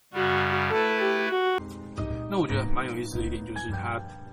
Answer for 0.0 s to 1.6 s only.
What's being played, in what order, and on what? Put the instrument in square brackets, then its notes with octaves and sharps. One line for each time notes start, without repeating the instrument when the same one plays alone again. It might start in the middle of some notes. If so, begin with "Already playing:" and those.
[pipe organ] F#2 C#3 G3 [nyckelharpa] F#4
[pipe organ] A3 E4 B4 [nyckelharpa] A4
[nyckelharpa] G4
F#4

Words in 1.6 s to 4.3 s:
那我觉得蛮有意思的一点就是，它